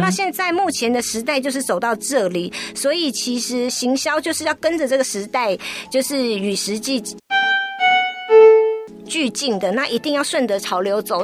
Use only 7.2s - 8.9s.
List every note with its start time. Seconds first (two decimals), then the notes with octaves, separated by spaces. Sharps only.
7.31 G5
7.80 F#5
8.29 A4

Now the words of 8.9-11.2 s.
俱进的。那一定要顺着潮流走。